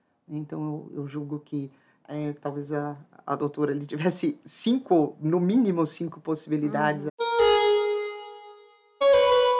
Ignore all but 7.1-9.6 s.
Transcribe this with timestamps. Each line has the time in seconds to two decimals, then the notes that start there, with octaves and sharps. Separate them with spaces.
7.20 A#4
7.40 G#4
9.01 C#5
9.13 B4
9.32 B4